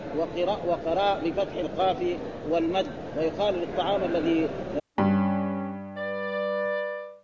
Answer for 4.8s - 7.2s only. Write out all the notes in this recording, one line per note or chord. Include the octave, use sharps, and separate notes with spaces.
G2 C#4
B4 D5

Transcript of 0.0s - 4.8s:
وقراء وقراء بفتح القاف والمد. ويقال للطعام الذي